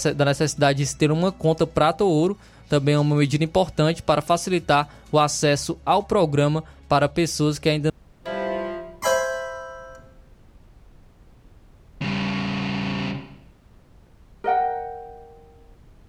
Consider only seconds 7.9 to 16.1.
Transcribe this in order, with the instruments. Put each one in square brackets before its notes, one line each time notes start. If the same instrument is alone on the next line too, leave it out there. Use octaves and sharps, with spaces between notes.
[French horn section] C3 E3 G3 [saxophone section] F3 [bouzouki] E4
[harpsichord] C5 E5 G#5 B5 C6
[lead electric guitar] C#3 G3
[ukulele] A#4 D#5 F#5 G5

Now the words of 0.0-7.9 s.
da necessidade de ter uma conta prata ou ouro, também é uma medida importante para facilitar o acesso ao programa para pessoas que ainda